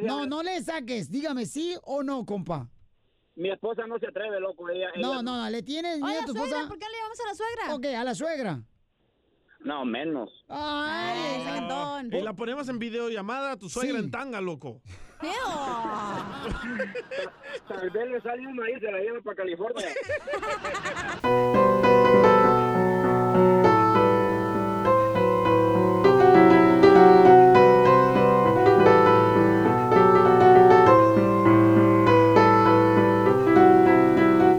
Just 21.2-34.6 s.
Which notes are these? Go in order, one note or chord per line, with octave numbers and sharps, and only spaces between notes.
B2 B4
G3 C5
B2 B4
B4
G3
A4
B2
F#3
B2
F#3
A2 A4
G3 B4
A2
G3
A2 C5
F#3 B4
A2 B4
F#3
C3 G4
F#4
F#3 E4
E4
C3
G4
F#3 F#4
C3 F#4
G3 B4
C3 C5
G3 B4
A2 B4
F#4
G4
E3 G3 B4
A4
A2 B4
E3 G3
B2 A4
A4
F#3 G4
G4
B2 F#4
F#4
F#3 G4
A4
A2 C5
G3
A2
G3
A2 B4
G3 A4
A2 B4
G3 B4
C3 G4
E4
G3 F#4
C3 E4
G3 E4
F#4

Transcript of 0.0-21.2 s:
No, no le saques, dígame sí o no, compa. Mi esposa no se atreve, loco. Ella, No, ella- no, no, le tienes miedo Oye, a tu suegra, esposa. ¿por qué le llevamos a la suegra? Ok, a la suegra. No, menos. Ay, Y la ponemos en videollamada a tu suegra en tanga, loco. Tal vez le sale uno ahí y se la lleva para California.